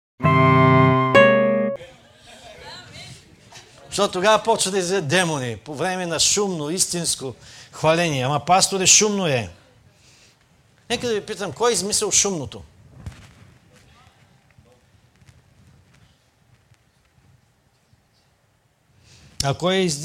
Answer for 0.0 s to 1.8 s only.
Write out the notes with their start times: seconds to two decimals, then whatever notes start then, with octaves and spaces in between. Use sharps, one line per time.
0.24 G2 C3 D#3 E5 C6
1.15 G#3 A#3 C#5